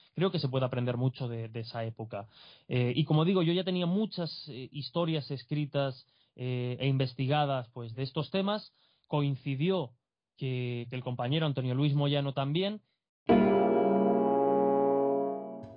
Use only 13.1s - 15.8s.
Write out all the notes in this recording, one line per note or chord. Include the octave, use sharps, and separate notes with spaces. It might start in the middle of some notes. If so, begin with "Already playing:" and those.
C#3 G3 A#3 E4 F4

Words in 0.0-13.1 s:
Creo que se puede aprender mucho de, esa época. Eh, y como digo, yo ya tenía muchas eh, historias escritas e investigadas pues, de estos temas. Coincidió que, que el compañero Antonio Luis Moyano también.